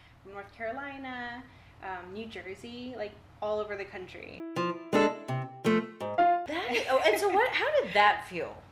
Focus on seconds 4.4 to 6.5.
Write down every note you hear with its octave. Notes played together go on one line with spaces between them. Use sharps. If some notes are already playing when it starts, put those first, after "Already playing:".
Already playing: E4
F3
G#3 D4 A4
C3
F3 A3
G#2
F4 F5